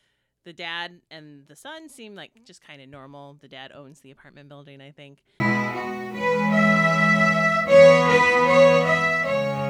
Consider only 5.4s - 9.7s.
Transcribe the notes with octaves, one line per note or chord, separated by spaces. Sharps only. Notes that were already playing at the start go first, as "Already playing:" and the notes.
Already playing: B2 G#3 B3 E4
F#4
E3 G#3 C#4 B4
E5
E3 B3 C#5
B4
C#5
E5
C#3 G#3 C#4 C#5